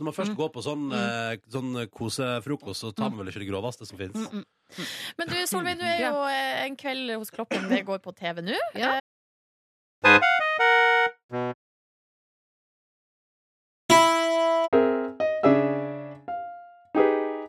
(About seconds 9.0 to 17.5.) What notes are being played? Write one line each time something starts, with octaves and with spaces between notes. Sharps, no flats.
G#2 B4 C5 G#5 A5 D#6
F5 F#5
D#5
A#4 F#5
B2
E4
C4 G#4 A#4 E5
D#5
C#3 D4 G#4 E5 E6
F5
D#4 G4 G#4 B4